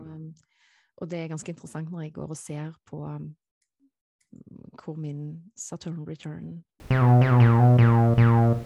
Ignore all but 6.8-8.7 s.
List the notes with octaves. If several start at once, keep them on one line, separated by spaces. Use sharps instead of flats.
C3
B2
C3
B2
A#2
B2
A#2
A#2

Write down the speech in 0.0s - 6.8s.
og, og det er ganske interessant når jeg går og ser på hvor min Saturn return